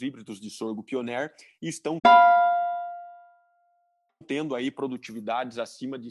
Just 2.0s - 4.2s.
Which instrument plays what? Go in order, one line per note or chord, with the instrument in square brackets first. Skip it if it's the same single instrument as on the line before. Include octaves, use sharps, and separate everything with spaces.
[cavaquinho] F5 B5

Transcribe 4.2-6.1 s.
tendo aí produtividades acima de